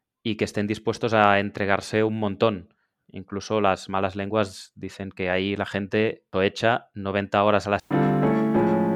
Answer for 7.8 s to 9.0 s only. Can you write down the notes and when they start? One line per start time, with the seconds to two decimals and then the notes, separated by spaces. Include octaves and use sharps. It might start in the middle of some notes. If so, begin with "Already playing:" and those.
7.91 D3 G3 C4 F4 A4
8.22 A3 C#4 E4 A4 C#5
8.54 A2 F3 G#3 C#4